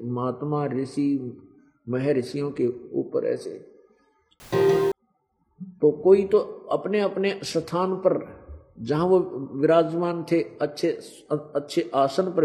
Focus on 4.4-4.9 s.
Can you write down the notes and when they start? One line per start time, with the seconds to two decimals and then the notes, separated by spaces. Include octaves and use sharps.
4.52 D#3 F3 G4
4.69 D#3 F3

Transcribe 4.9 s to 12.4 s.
तो कोई तो अपने अपने स्थान पर, जहाँ वो विराजमान थे, अच्छे अच्छे आसन पर